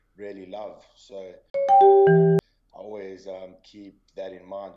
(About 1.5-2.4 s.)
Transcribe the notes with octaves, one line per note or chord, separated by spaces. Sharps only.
C#5
G5
G4
E3